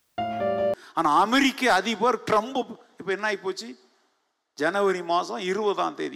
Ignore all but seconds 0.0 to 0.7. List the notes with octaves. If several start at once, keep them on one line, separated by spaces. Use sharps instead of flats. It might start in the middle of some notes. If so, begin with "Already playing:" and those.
A2 F5
G3 D5
D5